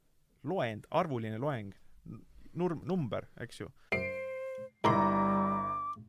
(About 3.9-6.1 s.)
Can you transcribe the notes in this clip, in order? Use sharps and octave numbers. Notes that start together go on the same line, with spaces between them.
F#2 C5 C7 D7
G1 C#2 D#3 G3 E4 A#5 C6 D6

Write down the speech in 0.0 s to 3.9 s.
loend, arvuline loeng, nurm, number, eks ju.